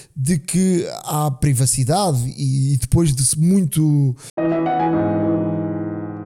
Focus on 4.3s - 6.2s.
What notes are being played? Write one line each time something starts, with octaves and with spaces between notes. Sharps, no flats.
E3 D#5
E3 E5
E3 F#5
E3 G#5
G#2
E3
E3
E3